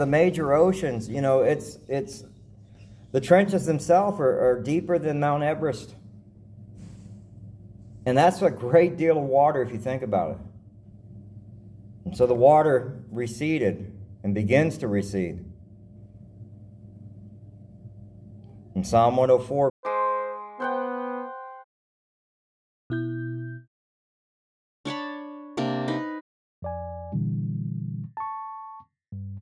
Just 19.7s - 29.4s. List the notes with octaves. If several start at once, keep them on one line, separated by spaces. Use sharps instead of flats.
G#3 C5 D6
B3 C5 F#5 G5
B2 E4 G6
D4 C#5 A5 B5
C3 A#3 D4
D#4 B4
F2 D5 G#5
A#2 D3 E3 G3
A5 C#6
G2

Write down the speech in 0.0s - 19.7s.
the major oceans, you know, it's, it's, the trenches themselves are, are deeper than Mount Everest. And that's a great deal of water if you think about it. And so the water receded and begins to recede. In Psalm 104,